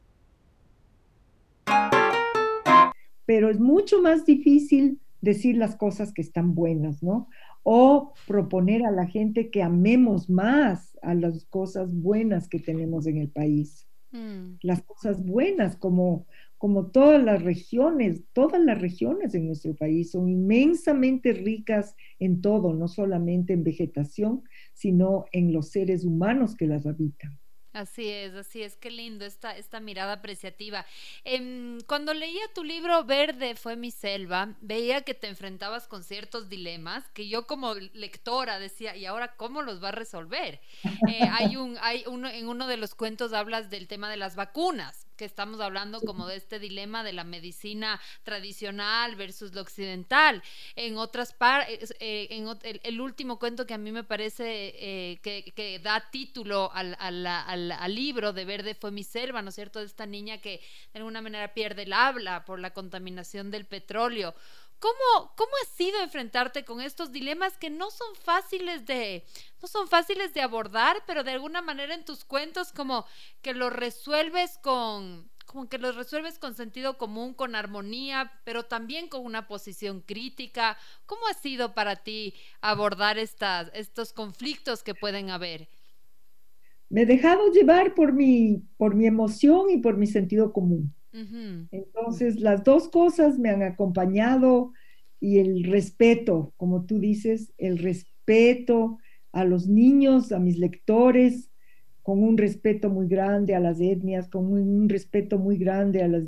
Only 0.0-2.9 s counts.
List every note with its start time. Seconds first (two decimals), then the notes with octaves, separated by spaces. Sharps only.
1.67 G#3 C#4 A#4 G#5
1.92 G3 F4 G4 A4 C#5
2.10 A#4 G5
2.35 A4
2.66 E3 F3 C4 D#4 F4 F#4